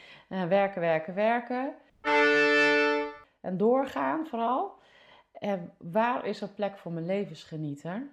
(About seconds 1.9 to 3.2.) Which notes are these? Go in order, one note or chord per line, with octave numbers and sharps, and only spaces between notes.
D4 A4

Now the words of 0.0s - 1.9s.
Werken, werken, werken